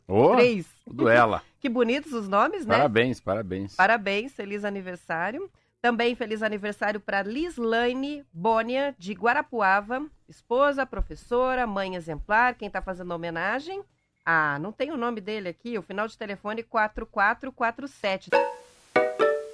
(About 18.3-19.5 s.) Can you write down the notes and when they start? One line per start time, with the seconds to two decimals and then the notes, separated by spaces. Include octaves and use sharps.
18.33 B4 C#5 A5 A#5
18.96 G4 B4 D#5 F#5
19.20 G4 A4 D5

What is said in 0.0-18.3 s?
Ô, Três. Duela. Que bonitos os nomes, né? Parabéns, parabéns. Parabéns, feliz aniversário. Também feliz aniversário para Lislaine Bônia, de Guarapuava, esposa, professora, mãe exemplar. Quem está fazendo homenagem? Ah, não tem o nome dele aqui, o final de telefone 4447.